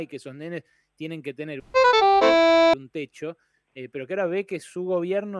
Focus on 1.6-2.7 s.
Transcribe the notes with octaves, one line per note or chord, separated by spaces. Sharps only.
C5
B4
A4
G4
A3 C4 E4